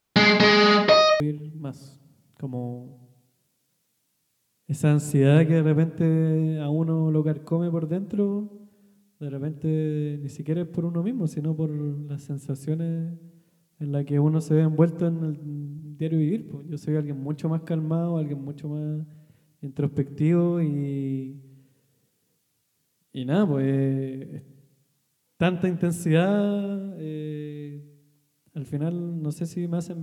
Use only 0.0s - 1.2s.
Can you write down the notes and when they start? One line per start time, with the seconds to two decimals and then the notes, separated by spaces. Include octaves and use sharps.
0.16 G#3
0.40 G#3
0.89 D#5